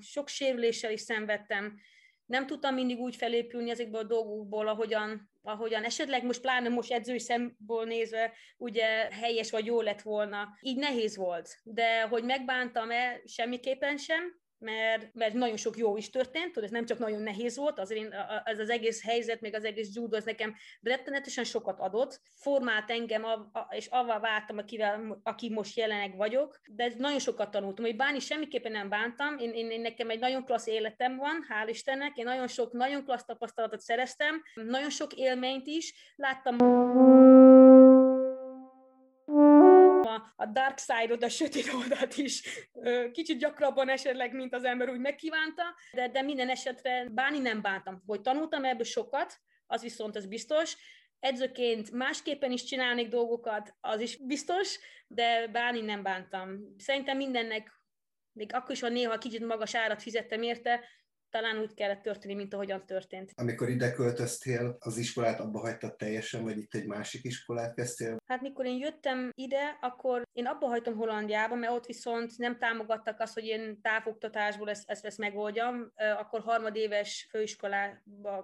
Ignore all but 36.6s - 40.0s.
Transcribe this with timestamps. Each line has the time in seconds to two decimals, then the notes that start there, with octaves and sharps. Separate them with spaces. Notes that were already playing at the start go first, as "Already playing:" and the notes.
Already playing: B3
36.94 C4
39.31 D4
39.61 F#4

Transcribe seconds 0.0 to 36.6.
sok sérüléssel is szenvedtem, nem tudtam mindig úgy felépülni ezekből a dolgokból, ahogyan, ahogyan esetleg most pláne most edzői szemból nézve ugye helyes vagy jó lett volna. Így nehéz volt, de hogy megbántam-e, semmiképpen sem, mert, mert nagyon sok jó is történt, tudod, ez nem csak nagyon nehéz volt, azért én, ez az egész helyzet, még az egész judo, az nekem rettenetesen sokat adott, formált engem, a, a, és avval váltam, akivel, aki most jelenleg vagyok, de nagyon sokat tanultam, hogy bánni semmiképpen nem bántam, én, én, én nekem egy nagyon klassz életem van, hál' Istennek, én nagyon sok, nagyon klassz tapasztalatot szereztem, nagyon sok élményt is, láttam